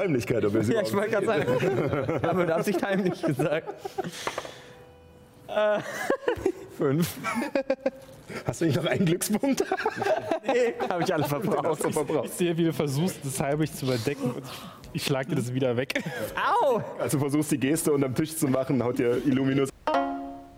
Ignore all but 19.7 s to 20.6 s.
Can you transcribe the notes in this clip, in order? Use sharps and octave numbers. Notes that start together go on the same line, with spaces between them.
D#4
C#4 F4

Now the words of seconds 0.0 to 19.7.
Heimlichkeit, ob er sie Ja, ich wollte gerade sagen. Ich mit Absicht heimlich gesagt. Äh, fünf. Hast du nicht noch einen Glückspunkt? Nee, habe ich alle verbraucht. ich sehe, wie du versuchst, das heimlich zu überdecken und ich, ich schlage dir das wieder weg. Au! Also versuchst die Geste unterm Tisch zu machen, haut dir Illuminus